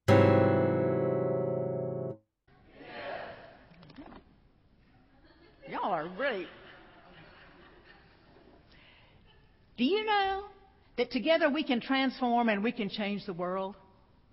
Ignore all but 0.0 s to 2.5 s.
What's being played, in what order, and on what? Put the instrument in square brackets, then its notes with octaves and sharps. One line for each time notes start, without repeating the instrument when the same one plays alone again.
[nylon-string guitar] G#2 C3 E3 F#3 G3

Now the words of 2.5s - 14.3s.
Yes. Y'all are really. Do you know that together we can transform and we can change the world?